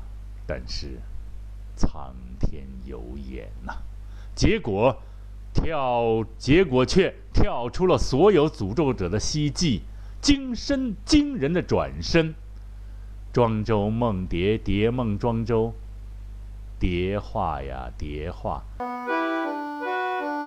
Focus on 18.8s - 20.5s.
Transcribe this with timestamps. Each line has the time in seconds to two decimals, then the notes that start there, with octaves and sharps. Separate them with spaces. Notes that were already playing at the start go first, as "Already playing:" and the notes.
Already playing: B3
19.06 E4 G4 B4
19.44 D4
19.81 F#4 B4
20.20 D4